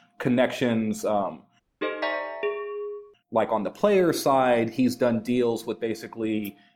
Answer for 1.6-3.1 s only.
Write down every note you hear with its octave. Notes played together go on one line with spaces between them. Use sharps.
D#4 G4 A4 C5 D#5
D5 E5 G#5 A#5 C#6 B6
G#4